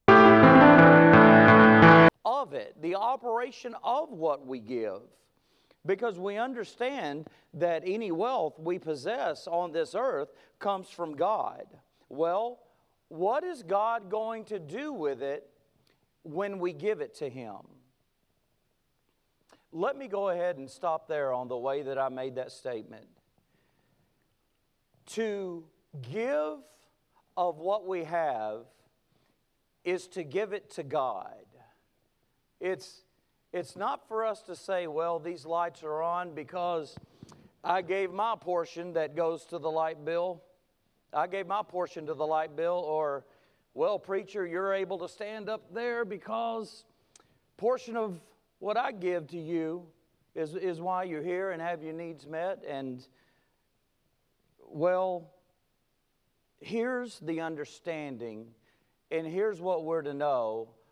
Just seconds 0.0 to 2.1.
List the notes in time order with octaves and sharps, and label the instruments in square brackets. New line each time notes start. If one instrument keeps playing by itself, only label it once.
[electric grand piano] A2 G4
E4
E3 C4
C4
D4
E3 D4
A2
A2
E3